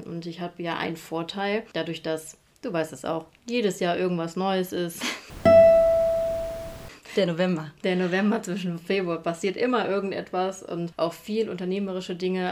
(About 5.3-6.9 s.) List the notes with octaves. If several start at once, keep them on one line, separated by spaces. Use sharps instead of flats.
E5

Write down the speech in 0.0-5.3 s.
Und ich habe ja einen Vorteil, dadurch, dass Du weißt es auch. Jedes Jahr irgendwas Neues ist.